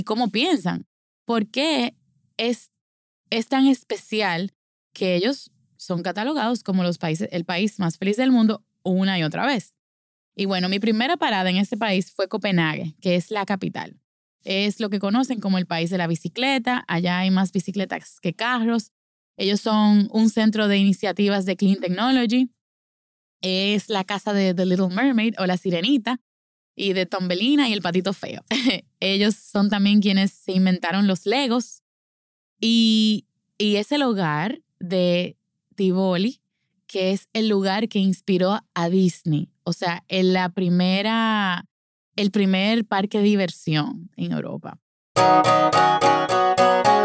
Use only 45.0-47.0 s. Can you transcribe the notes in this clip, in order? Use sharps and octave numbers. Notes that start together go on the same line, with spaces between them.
D#3 F#3 B3 D#4
D#3 F#3 B3 D#4
D#3 F#3 C#4 F#4
D#3 F#3 C#4 F#4
F#3 B3 F#4
F#3 B3 F#4
G#3 C#4 F#4